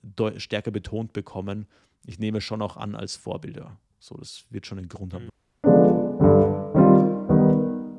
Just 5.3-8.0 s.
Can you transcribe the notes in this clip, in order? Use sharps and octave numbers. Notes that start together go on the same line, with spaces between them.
D3 F3 G#3 B3 D4
G2 D3 G3
D#3 G3 C4 F4
D#3 G3 B3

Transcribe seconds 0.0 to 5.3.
stärker betont bekommen. Ich nehme schon auch an als Vorbilder. So, das wird schon einen Grund haben, mhm.